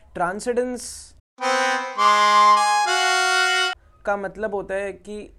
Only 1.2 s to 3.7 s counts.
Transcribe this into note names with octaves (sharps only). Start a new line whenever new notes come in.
B3 C4 G5
G#3 C6 D6
G#5
F#4 F5